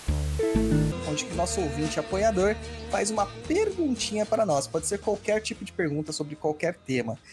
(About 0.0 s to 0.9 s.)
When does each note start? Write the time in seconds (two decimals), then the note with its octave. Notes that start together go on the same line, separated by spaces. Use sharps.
0.08 D2
0.39 E4 A4
0.54 G#1 A3
0.71 D#3 D4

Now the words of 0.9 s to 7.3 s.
onde que nosso ouvinte apoiador faz uma perguntinha para nós. Pode ser qualquer tipo de pergunta sobre qualquer tema.